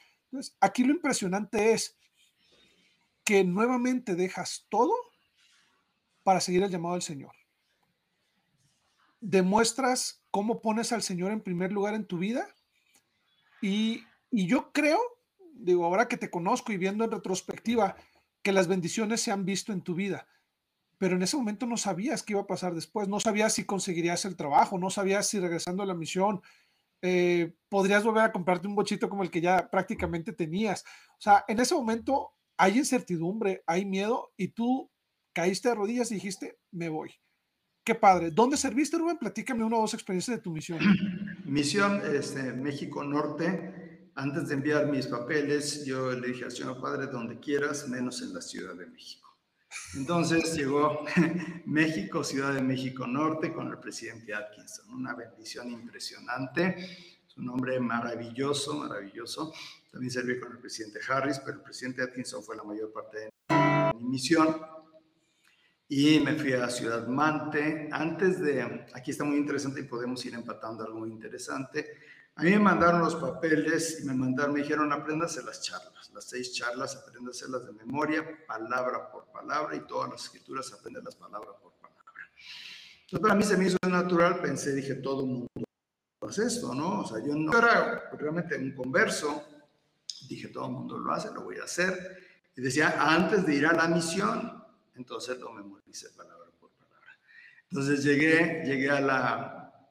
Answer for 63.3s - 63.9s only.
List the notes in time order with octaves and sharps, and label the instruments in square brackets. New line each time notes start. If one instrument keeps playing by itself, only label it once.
[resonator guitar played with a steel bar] F2 D3 G3 C4 E4